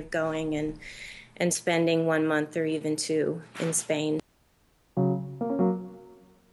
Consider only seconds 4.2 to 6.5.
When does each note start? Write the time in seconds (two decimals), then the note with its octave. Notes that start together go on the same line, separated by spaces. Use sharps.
4.97 C#3 F#3
5.41 A#3
5.50 C#4
5.59 F#3 A#3